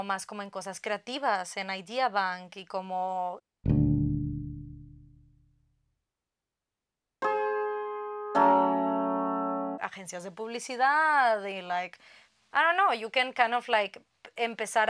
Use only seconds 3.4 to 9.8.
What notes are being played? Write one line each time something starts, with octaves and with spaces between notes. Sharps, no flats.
D#1 D2
G#4 C5
F#3 A3 C#4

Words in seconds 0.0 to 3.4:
más como en cosas creativas, en Idea Bank y como